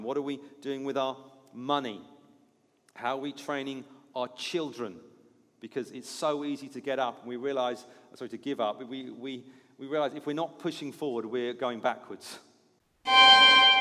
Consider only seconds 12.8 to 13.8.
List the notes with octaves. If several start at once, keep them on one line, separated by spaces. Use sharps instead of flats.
G5 C6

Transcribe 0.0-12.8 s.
What are we doing with our money? How are we training our children because it's so easy to get up and we realize, sorry, to give up. We, we, we realize if we're not pushing forward, we're going backwards.